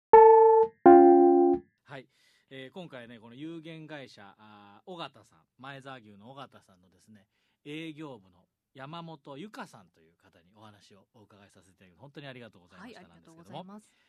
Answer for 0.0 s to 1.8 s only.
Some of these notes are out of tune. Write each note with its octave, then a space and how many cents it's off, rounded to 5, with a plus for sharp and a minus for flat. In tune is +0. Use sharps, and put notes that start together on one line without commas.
A4 +35 A5 -15
C#4 +0 F4 +5 G5 +0